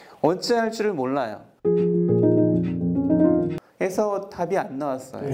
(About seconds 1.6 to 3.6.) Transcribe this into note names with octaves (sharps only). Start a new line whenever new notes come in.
F3 G#4
F3
F3
A#2 G#4
F3 D#4
F3 D#4
F2
F2
F2
F2 C#4
F2 D#4
D#4
F3 F4
D#3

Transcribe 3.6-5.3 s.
그래서 답이 안 나왔어요.